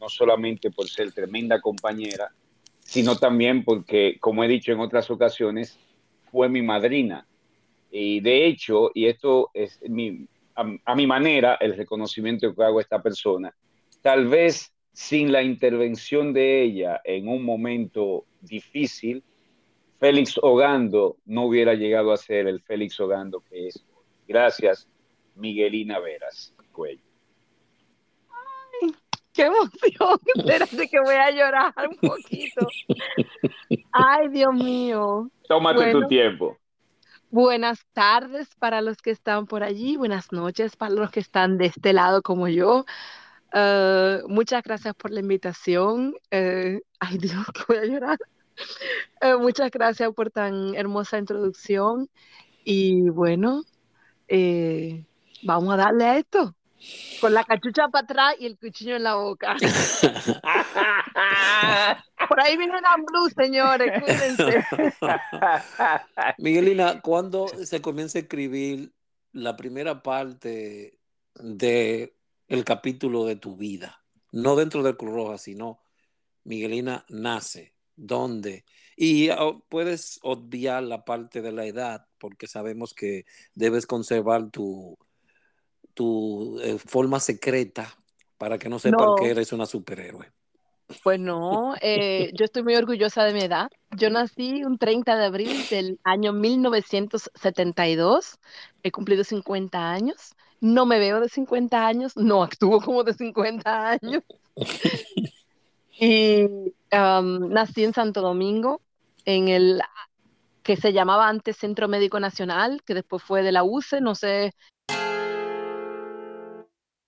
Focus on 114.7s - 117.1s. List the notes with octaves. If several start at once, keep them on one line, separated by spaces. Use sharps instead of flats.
F3 A3 G#4